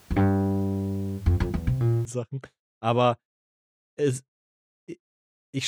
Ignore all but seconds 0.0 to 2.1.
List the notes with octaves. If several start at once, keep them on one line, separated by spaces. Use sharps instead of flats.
F2
G2
F2
F2
E2
C3
A#2